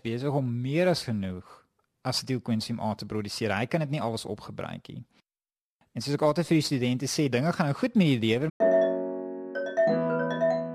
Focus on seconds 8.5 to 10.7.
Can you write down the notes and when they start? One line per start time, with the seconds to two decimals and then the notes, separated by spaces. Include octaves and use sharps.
8.60 F#3 A#3 C#4 E5
8.71 E5
8.81 D#5
9.55 C#5
9.66 D#5
9.77 E5
9.87 E3 B3 E4 F#5
10.10 B4
10.19 C#5
10.31 D#5
10.41 E5
10.50 F#5